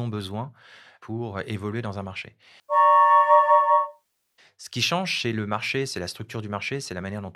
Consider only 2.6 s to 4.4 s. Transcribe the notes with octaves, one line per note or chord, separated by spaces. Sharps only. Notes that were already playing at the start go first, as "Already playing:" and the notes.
D5 A#5 C#6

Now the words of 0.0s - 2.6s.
ont besoin pour évoluer dans un marché.